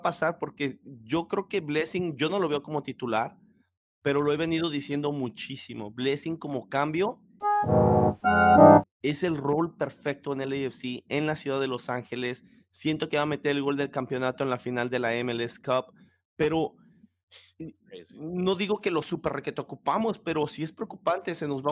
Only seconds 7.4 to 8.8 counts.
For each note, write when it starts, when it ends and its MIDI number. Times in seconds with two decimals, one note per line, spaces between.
7.43 7.62 68
7.65 8.08 41
7.65 8.08 44
7.65 8.08 47
7.65 8.08 51
8.25 8.55 41
8.25 8.55 56
8.25 8.55 78
8.25 8.55 89
8.56 8.77 44
8.56 8.77 51
8.56 8.77 52
8.56 8.77 55
8.56 8.77 62
8.56 8.77 63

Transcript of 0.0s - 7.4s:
pasar? Porque yo creo que Blessing, yo no lo veo como titular, pero lo he venido diciendo muchísimo. Blessing como cambio